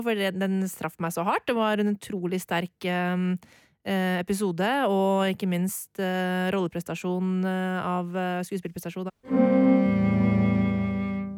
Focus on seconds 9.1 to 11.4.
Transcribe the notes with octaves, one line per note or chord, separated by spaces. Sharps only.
G3 A#3 C4
E2 A2